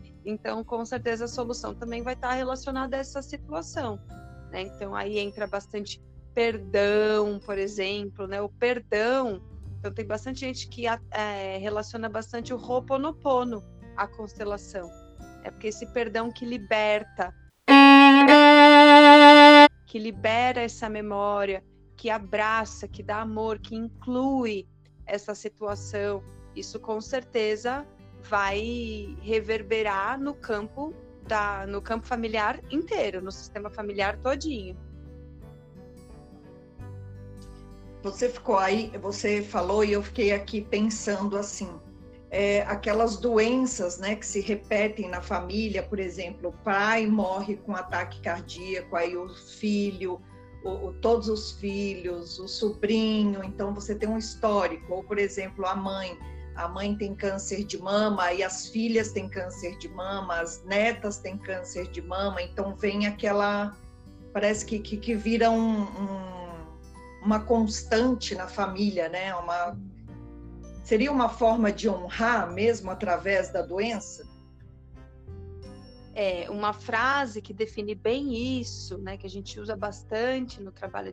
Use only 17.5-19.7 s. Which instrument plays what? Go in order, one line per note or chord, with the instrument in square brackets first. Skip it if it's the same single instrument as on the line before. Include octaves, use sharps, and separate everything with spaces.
[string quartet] C#4
D4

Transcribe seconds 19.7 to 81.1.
que libera essa memória, que abraça, que dá amor, que inclui essa situação, isso com certeza vai reverberar no campo da, no campo familiar inteiro, no sistema familiar todinho. Você ficou aí, você falou e eu fiquei aqui pensando assim, é, aquelas doenças né, que se repetem na família, por exemplo, o pai morre com ataque cardíaco, aí o filho, o, o, todos os filhos, o sobrinho, então você tem um histórico, ou por exemplo, a mãe, a mãe tem câncer de mama e as filhas têm câncer de mama, as netas têm câncer de mama, então vem aquela, parece que, que, que vira um, um, uma constante na família, né? Uma Seria uma forma de honrar mesmo através da doença? É, uma frase que define bem isso, né, que a gente usa bastante no trabalho